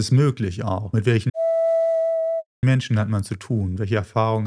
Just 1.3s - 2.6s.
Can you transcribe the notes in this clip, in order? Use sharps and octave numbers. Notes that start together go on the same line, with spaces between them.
E5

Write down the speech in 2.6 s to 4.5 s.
Menschen hat man zu tun? Welche Erfahrungen